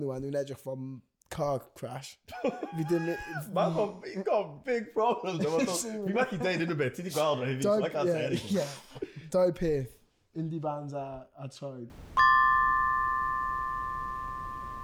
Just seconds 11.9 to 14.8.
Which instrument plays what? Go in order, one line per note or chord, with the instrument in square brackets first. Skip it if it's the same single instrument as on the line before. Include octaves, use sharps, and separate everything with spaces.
[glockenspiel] C6 D6 A6